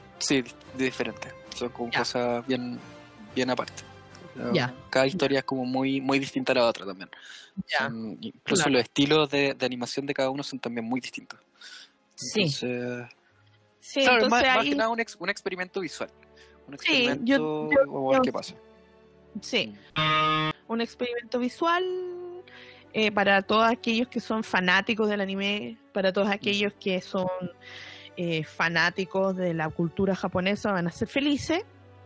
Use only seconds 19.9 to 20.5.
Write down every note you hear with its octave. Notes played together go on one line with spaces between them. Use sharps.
D#3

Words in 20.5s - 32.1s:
un experimento visual eh, para todos aquellos que son fanáticos del anime, para todos aquellos que son eh, fanáticos de la cultura japonesa, van a ser felices.